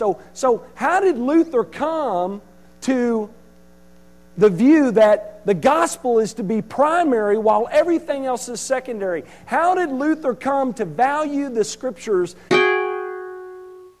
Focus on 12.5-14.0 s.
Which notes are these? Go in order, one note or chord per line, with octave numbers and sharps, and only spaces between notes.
F#4 G#4 G5